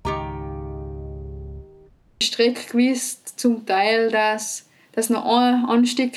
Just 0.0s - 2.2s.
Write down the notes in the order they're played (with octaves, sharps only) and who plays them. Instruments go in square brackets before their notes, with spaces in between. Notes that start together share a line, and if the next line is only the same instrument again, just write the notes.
[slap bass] C#2 G#2 [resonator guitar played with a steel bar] D#3 G4 A#5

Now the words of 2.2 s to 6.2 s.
Strecke gewusst, zum Teil, dass, dass noch ein Anstieg